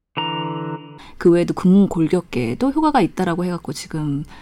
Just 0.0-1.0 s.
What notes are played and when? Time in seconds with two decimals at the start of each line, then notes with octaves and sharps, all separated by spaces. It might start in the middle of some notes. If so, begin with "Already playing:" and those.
0.17 D3 E3 A#5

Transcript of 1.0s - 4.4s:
그 외에도 근골격계에도 효과가 있다라고 해갖고 지금